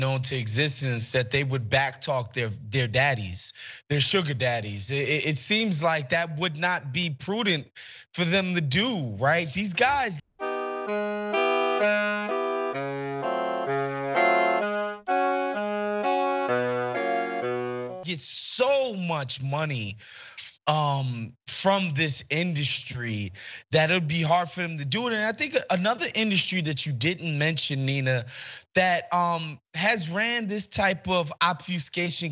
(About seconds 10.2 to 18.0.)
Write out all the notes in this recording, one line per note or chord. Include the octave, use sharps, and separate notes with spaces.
B3 D#4 G4
G#3
B3 E4 G4
G#3
B3 E4 G4
C#3
F#3 A3 C4 F4
C#3
F#3 A3 C4 F4
G#3
C#4 F#4
G#3
C#4 F#4
B2
F#3 A#3 C#4 F4
B2
F#3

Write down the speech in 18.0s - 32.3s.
get so much money um, from this industry that it would be hard for them to do it. And I think another industry that you didn't mention, Nina, that um, has ran this type of obfuscation